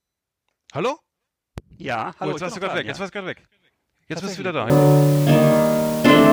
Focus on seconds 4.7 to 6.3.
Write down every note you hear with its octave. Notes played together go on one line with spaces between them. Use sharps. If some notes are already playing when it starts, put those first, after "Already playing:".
Already playing: D3 F#3 B3
D#3 G3 A#3
E3 A3 C4 D4